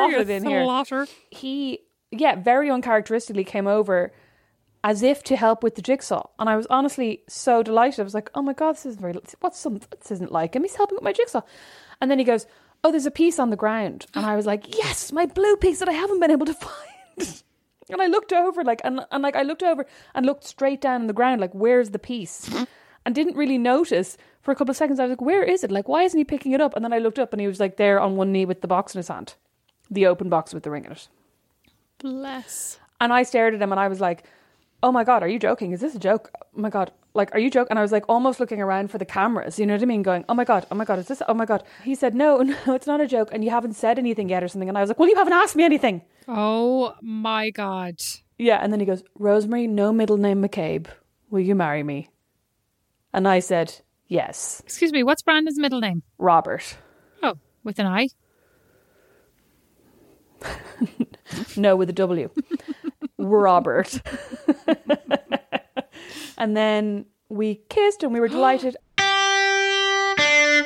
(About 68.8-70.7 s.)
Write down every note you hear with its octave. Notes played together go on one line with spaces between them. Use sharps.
G4
D4